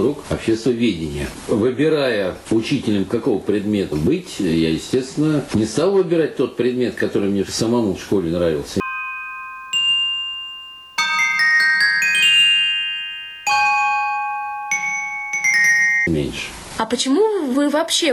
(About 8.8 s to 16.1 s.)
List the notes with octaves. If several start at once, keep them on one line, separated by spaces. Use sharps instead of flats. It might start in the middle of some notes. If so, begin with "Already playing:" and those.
Already playing: C6 D#6 G6 D#7
F7
A#5 D#6 G6 C#7
C7
A#6
G6
G#6
D#7
G7
F7
G#5 C#6 G6 D#7
C#7
C#7
C7
A#6
C7